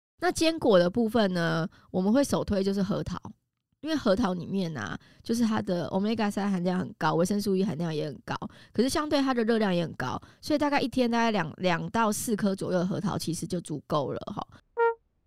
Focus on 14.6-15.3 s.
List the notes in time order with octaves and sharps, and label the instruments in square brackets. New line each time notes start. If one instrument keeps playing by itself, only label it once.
[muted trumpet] A#4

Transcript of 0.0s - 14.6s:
那坚果的部分呢，我们会首推就是核桃。因为核桃里面啊，就是它的 omega 三含量很高，维生素 E 含量也很高，可是相对它的热量也很高，所以大概一天大概两两到四颗左右的核桃其实就足够了哈。